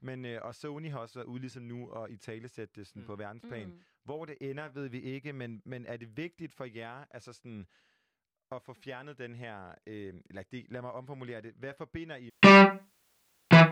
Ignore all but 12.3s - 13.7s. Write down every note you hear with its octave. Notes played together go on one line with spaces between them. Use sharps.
G3
E3